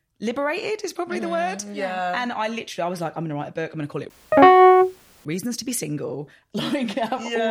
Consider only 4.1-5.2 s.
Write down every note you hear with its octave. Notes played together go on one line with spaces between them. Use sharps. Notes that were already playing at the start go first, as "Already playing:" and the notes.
D#5
C#4
F#4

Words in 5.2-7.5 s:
Reasons to Be Single. Like have all these